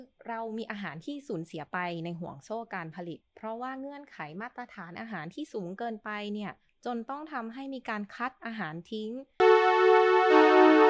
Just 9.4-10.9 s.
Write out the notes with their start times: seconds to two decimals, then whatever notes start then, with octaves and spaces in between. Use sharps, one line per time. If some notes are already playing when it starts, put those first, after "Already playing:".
Already playing: F#4 A4
10.29 D#4 F#4